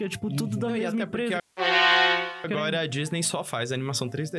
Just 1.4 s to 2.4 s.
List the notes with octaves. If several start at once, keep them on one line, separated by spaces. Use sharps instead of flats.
F3 F#4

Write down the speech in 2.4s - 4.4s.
agora a Disney só faz animação 3D.